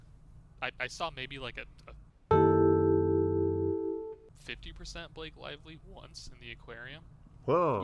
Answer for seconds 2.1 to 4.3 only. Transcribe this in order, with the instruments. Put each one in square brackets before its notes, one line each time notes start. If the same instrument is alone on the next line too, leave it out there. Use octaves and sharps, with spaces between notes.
[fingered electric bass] F#2 D#3 A#3 [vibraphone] E4 G4 [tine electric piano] A4